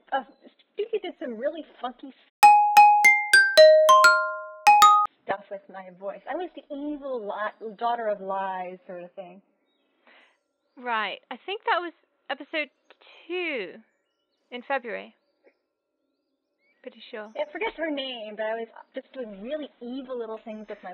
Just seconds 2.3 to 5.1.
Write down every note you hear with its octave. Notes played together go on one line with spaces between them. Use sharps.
G#5
G#5
C7
G6
D#5
C6
F6
G#5
D#6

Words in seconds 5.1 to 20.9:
stuff with my voice. I was the evil li- daughter of lies, sort of thing. Right. I think that was episode two in February. Pretty sure. I forget her name, but I was just doing really evil little things with my